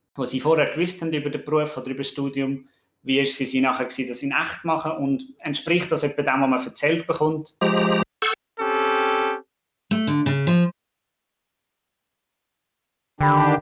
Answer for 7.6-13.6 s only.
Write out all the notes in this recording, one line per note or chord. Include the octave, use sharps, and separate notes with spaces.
F3 G#3 G4 A#5
A4 F#5 C#6 E6 G6
C4 C#4 G4 A4
A3
D3
C#3
F3
D3 D#3 D4 G4 G5 B5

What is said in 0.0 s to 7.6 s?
was Sie vorher gewusst haben über den Beruf oder über das Studium? Wie war es für Sie nachher gewesen, das in echt machen? Und entspricht das etwa dem, was man erzählt bekommt?